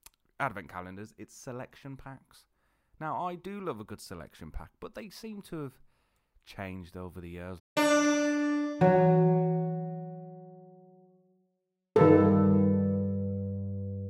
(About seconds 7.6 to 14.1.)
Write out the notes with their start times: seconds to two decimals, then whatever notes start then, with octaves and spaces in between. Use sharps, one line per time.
7.77 D4
8.81 E3 F#3
11.96 G2 D#3 A4